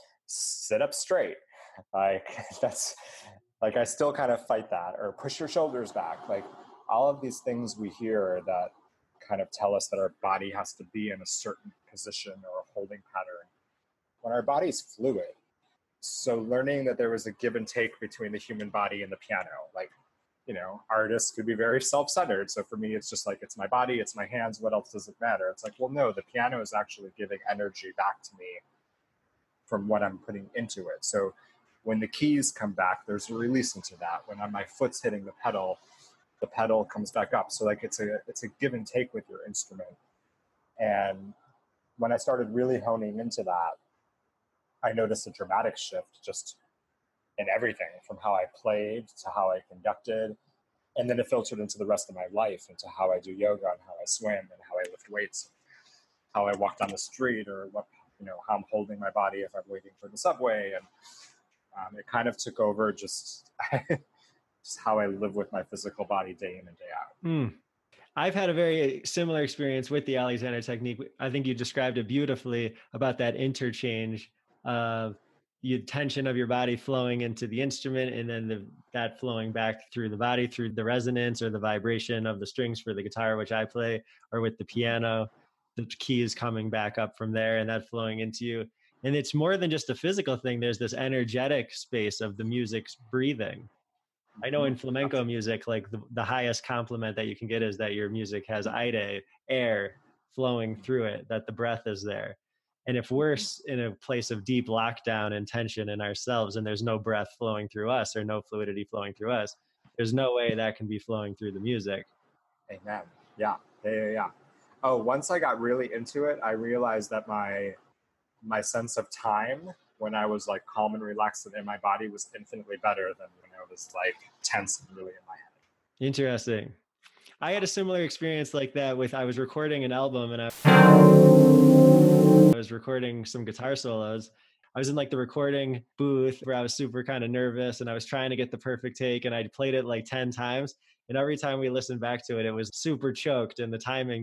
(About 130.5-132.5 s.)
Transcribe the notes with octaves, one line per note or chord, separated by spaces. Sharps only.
D3 D#3 F#3 C4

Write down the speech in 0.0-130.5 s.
sit up straight. Like, that's like, I still kind of fight that, or push your shoulders back. Like, all of these things we hear that kind of tell us that our body has to be in a certain position or a holding pattern when our body's fluid. So, learning that there was a give and take between the human body and the piano, like, you know, artists could be very self-centered. So for me, it's just like it's my body, it's my hands. What else does it matter? It's like, well, no, the piano is actually giving energy back to me from what I'm putting into it. So when the keys come back, there's a release into that. When my foot's hitting the pedal, the pedal comes back up. So like it's a it's a give and take with your instrument. And when I started really honing into that, I noticed a dramatic shift just in everything from how I played to how I conducted. And then it filtered into the rest of my life, into how I do yoga and how I swim and how I lift weights, how I walk down the street or what, you know, how I'm holding my body if I'm waiting for the subway. And um, it kind of took over just, just how I live with my physical body day in and day out. Mm. I've had a very similar experience with the Alexander technique. I think you described it beautifully about that interchange of the tension of your body flowing into the instrument and then the, that flowing back through the body through the resonance or the vibration of the strings for the guitar which i play or with the piano the keys coming back up from there and that flowing into you and it's more than just a physical thing there's this energetic space of the music's breathing i know in flamenco music like the, the highest compliment that you can get is that your music has aire air flowing through it that the breath is there and if we're in a place of deep lockdown and tension in ourselves and there's no breath flowing through us or no fluidity flowing through us, there's no way that can be flowing through the music. Amen. Yeah. Yeah. Yeah. yeah. Oh, once I got really into it, I realized that my my sense of time when I was like calm and relaxed and in my body was infinitely better than I was like tense really in my head. Interesting. I had a similar experience like that with I was recording an album and I